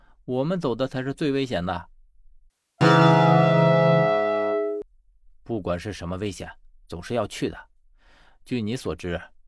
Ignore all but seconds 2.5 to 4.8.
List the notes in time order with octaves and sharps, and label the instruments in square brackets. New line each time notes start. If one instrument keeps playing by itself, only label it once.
[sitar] G#2 [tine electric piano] C#3 E3 [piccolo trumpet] E5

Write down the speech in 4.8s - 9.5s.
不管是什么危险，总是要去的。据你所知，